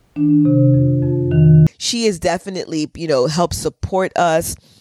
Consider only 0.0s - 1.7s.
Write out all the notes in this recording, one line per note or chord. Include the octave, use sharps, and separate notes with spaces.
D#3 D4
C3
F2
F2
D#3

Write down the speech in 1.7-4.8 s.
She is definitely, you know, helped support us.